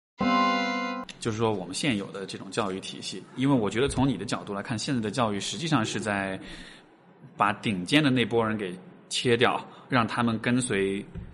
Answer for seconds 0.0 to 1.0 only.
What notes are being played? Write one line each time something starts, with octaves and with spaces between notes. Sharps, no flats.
G3 B3 C4 B4 F5